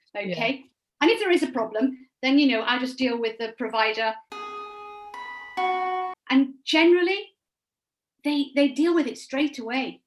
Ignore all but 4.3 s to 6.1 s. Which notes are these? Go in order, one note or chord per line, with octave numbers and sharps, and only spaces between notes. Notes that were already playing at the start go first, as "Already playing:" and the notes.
G#4
B5
F#4